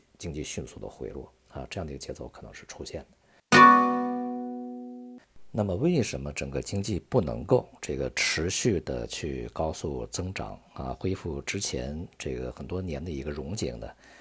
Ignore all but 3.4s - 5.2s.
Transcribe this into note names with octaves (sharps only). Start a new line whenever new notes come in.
B3 F#4 D5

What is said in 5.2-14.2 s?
那么为什么整个经济不能够这个持续的去高速增长啊，恢复之前这个很多年的一个荣景呢？